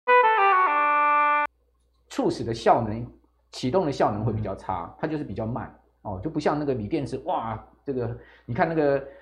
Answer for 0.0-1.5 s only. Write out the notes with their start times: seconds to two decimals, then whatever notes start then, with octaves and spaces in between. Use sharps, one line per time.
0.08 B4
0.23 A4
0.38 G4
0.52 F#4
0.68 D4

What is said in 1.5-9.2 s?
促使的效能、启动的效能会比较差，它就是比较慢哦，就不像那个锂电池，哇，这个你看那个